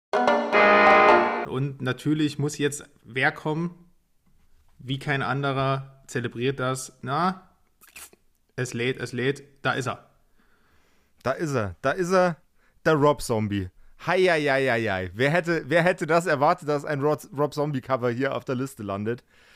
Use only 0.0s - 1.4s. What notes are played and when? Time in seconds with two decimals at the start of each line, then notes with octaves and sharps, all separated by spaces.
0.13 G#3 A3 B3
0.27 A#3 D4
0.53 G2 A#2 F3 G#3
0.87 D3 G5
1.08 A#3 F4 A5